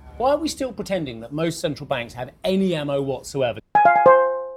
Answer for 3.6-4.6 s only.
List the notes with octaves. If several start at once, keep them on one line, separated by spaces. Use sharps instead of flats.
G#5
F5
G#5
C5